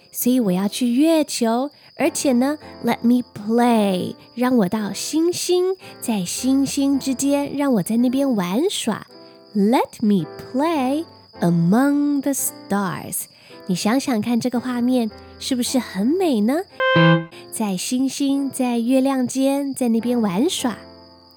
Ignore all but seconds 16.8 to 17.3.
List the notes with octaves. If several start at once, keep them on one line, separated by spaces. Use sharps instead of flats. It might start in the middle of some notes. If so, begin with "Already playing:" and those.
Already playing: C5
E3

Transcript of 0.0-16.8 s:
所以我要去月球。而且呢，Let me play，让我到星星，在星星之间，让我在那边玩耍。Let me play among the stars。你想想看，这个画面是不是很美呢？